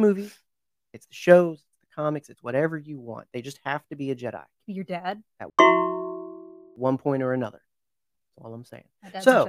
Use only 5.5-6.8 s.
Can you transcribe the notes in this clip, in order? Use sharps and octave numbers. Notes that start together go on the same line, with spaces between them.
E4 F#4 E5 A#5 C6 C#6